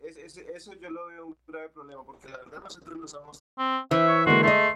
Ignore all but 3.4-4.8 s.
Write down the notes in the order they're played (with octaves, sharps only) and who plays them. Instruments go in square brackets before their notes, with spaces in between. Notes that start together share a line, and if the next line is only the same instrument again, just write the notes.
[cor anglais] C4
[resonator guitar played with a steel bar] E3 [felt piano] C5 [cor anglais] E5
[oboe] C#5
[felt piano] D3 G#3 A#3 [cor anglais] F#4 [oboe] C6
[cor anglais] A3 [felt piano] G#4 D#5 [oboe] C6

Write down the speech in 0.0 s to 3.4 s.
Es- es- eso yo lo veo un grave problema, porque la verdad nosotros no somos